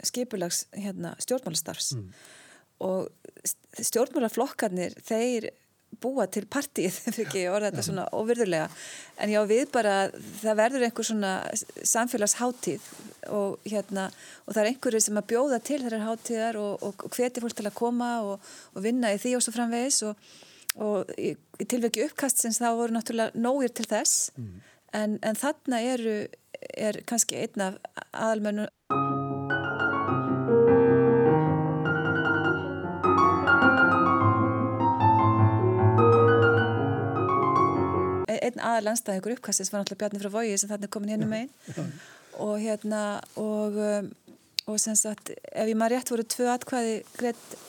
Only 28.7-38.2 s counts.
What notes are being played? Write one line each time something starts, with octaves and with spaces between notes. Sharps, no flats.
C#3 D#6
C#3
C#3
C#4 F#6
F6
A3
F6
C#4 C#6
C3 D#6
C3
A#3
F2
C3
A#3
D#3
F2
F2
F2 F6
F#6
F2 F6
F#6
D#3 F6
F#6
F#2 F6
C#4
F3
F#2 D#6
F3 C#6
C#4 F6
C4 F6
F3 F6
D#6
F3
C#6
A2 C6
C4
C4
C4 A#5
A2 A5
A2 C6
A2
F#3
A2
A#3 D#6
C#4 D#6
F#6
C#4
F6
A#3 F#6
C#3
C#3
F#3 D#6
C#6
C#3
C6
F#2 C#6
F#2
F#3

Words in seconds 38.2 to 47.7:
aðal anstæðingur uppkastis var náttúrulega Bjarni frá Vógi sem þarna er komin hérna megin. Og hérna og, um, og sem sagt ef ég maður rétt voru tvö atkvæði greitt